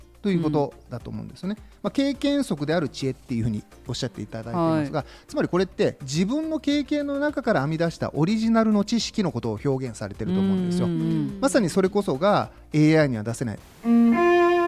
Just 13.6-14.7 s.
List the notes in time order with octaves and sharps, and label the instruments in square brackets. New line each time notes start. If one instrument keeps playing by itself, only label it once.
[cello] A#3
F4